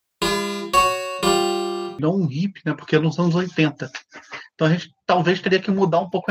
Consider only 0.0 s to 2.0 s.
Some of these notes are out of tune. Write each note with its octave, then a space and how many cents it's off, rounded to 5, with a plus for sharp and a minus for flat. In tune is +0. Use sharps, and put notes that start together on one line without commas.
G3 +45 F4 -45
F#4 +0 C#5 +0
G3 +0 F4 +5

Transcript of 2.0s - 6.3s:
não um hippie, né? Porque é nos anos 80. Então a gente talvez teria que mudar um pouco